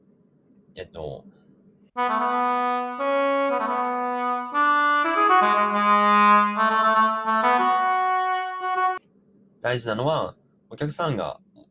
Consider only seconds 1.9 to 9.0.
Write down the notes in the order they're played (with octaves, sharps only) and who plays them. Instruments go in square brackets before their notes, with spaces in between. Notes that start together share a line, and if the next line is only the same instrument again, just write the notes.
[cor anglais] B3
A3
B3
C#4
B3
A3
B3
D4
E4
G#4
F#4
G#3
G#3
G#3
A3
A3
A3
A3
A3
B3
F#4
F#4
F#4